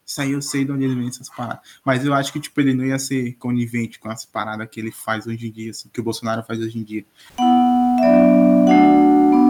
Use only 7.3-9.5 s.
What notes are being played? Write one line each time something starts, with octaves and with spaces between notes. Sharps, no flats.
B3 E4 F#5
E5
F#3 B3 D4 D5
A3 D4 F#4 F#5
B3 D4